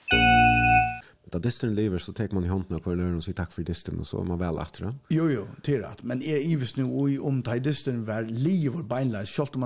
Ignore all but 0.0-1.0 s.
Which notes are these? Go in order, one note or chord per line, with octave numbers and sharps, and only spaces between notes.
A#1 F#5 D#7 E7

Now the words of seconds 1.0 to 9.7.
Da distan lever så tar man i hånden av hver løren og sier takk for disten, og så er man vel etter det. Jo, jo, til rett. Men jeg ives nu og om ta i disten var liv og beinleis, selv om